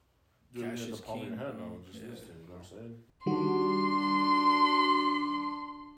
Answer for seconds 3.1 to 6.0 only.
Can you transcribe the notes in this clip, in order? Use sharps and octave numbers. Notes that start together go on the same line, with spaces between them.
D#3 G3 D4 F#4 C6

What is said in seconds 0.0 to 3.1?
doing Cash it at is the palm of your hand now. Just Yeah. instant. You know what I'm saying?